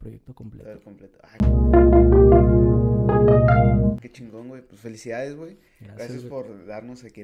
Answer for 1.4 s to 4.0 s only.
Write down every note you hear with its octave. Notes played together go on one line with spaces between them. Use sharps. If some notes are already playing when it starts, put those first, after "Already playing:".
Already playing: C2 A#2 G#3
F4
F4
G4
F4
G#4
D#5
F5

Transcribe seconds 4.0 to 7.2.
qué chingón, güey. Pues felicidades, güey. Gracias, Gracias güey. por darnos aquí